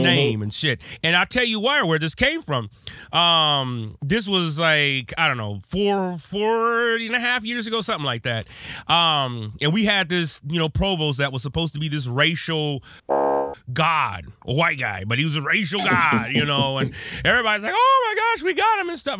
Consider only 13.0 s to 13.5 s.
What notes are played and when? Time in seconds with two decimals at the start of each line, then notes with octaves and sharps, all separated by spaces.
13.09 C#2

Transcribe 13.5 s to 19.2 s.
god, a white guy, but he was a racial god, you know. And everybody's like, oh my gosh, we got him and stuff.